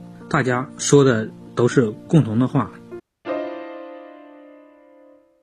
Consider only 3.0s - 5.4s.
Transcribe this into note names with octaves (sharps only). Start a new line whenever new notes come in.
D4 E4 F4 C5 D#5